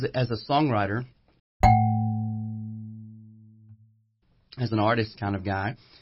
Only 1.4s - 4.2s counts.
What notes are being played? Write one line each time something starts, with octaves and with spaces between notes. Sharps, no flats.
A2 F#5 G5